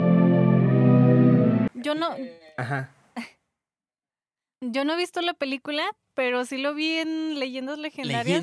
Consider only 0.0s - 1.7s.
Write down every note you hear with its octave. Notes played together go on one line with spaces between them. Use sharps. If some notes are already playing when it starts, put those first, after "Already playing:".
Already playing: C3 F3 A3 D5
C3 E3 G3 B3 D#5
A#2 F#3 A3 C4 E5